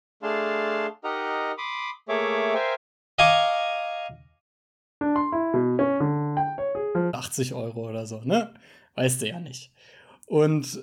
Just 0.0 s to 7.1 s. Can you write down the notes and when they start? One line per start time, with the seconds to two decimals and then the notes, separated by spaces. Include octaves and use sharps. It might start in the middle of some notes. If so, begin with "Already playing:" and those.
0.23 A3 D4 G#4 F5 A5 C6
1.04 D#4 G4 A#4 D#5 F#5 A#5
1.58 B5 C6 D6 D#6
2.09 A3 A#3 G#4 C#5 E5 D6
2.54 A#4 C5 E5 F5 G5 G#5
3.19 D#5 F5 G#5 A#5 C#6 D6
5.01 D4
5.16 C6
5.32 E4
5.54 B2
5.79 C#4
6.00 D3
6.37 G5
6.58 C#5
6.75 G#4
6.95 F3